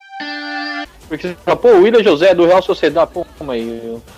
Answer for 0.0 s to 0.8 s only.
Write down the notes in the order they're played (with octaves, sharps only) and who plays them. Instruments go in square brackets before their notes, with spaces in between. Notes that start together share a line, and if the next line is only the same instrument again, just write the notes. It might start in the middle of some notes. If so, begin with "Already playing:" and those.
Already playing: [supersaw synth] G5
[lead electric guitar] D4 [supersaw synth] F5